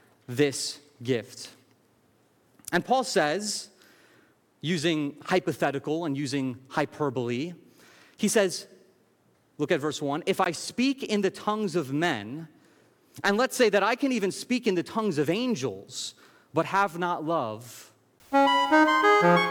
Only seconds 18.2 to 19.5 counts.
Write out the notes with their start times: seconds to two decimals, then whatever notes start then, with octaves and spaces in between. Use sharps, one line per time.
18.33 C#4
18.47 B5
18.71 D#4
18.87 C6
19.03 G#4
19.22 F3
19.36 C#6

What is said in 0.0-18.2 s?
this gift. And Paul says, using hypothetical and using hyperbole, he says, look at verse 1 if I speak in the tongues of men, and let's say that I can even speak in the tongues of angels, but have not love,